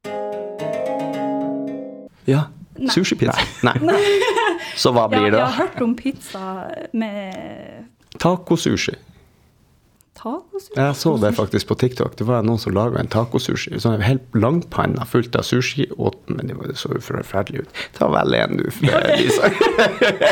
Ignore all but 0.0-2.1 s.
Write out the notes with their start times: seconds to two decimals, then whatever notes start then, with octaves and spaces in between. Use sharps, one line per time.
0.04 G#3 C4 G#4
0.32 F#3
0.58 D#3 A3 D#4
0.73 C4
0.86 D#3 C#4
0.99 D#3 D#4
1.13 C#3 G#3 G#4
1.41 E3
1.67 C4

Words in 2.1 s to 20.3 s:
Ja. Sushipizza? Nei. Så hva ja, blir det Jeg har hørt om pizza med Tacosushi. Tacosushi. Jeg så det faktisk på TikTok. Det var noen som laga en tacosushi. Sånn en helt langpanna fullt av sushi. Åt, men det var- det så jo forferdelig ut. Ta vel en, du, for Lisa.